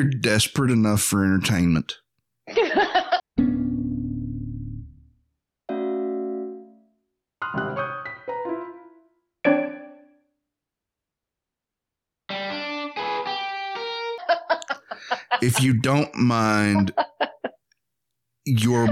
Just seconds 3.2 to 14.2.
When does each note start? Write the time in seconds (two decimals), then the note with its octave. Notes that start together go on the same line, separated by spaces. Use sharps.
3.38 D1 B3 C#4 D4
5.69 A3 C#4 F#4 D5 E5 F5
7.42 C6 D#6 F6 F#6
7.54 G#1 C3 F#6
7.76 C#5 C#6 D#6 G6
8.06 B6
8.28 B4 A#5
8.45 E4 F4
9.45 C4 D4 C#5 D5 D7
12.30 G3
12.50 D4
12.97 G#4 B4
13.27 G4
13.76 A#4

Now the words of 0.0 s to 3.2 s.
desperate enough for entertainment,